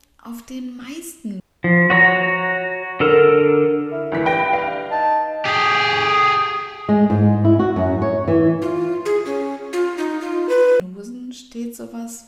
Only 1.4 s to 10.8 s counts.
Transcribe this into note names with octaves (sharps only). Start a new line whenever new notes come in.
F3
F#4 C#5 A#5
D3 A4 A#4
E4
D2 E3 B6
G2 B4 G5 A#6
F5
D#4 A5
G4 G#4
G#3
G#2
E4
F#4
F#2
C#5
E3
F4
G#4
C#4
F4
D#4
F4
B4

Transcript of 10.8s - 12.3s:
Losen steht sowas